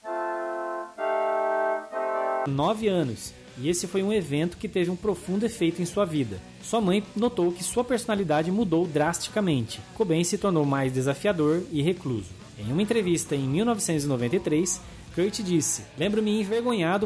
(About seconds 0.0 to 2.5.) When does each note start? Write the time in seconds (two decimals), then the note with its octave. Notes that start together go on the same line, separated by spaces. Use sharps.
0.04 A3 C4 F4 A5
0.97 A3 D#4 G4 F5
1.91 A3 C4 D#4 G4 D#5
2.14 D5